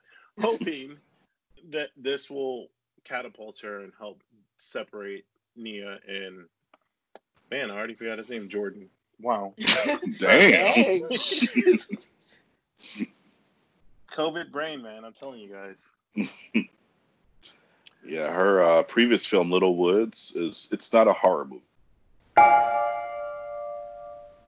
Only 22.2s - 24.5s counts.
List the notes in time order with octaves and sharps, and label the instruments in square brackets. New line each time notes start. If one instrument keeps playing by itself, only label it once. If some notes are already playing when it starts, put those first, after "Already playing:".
[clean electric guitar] D5 F5 [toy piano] G#5